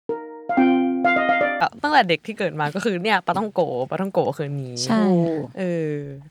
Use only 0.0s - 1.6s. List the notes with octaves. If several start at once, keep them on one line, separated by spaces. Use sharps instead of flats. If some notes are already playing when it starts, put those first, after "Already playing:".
A#4
F5
C4 F4 G5
F5
D#5
F5
D5